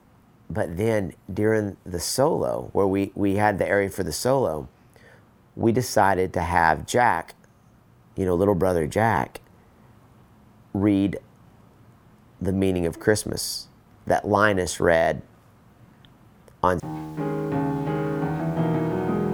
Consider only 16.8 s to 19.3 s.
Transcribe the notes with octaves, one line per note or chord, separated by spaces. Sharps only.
D#2 D#3
D#3 G#3 C#4 G#4
D#2 C#3
D#3 G#3 C#4 G#4
E2 D#3
E3
B2 E3 A#3 D#4
E3
E2 F#3
G#3